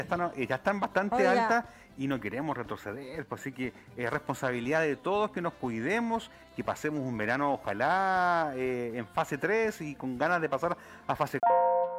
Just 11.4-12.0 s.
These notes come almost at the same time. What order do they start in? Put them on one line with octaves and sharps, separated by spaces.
F5 A#5 C5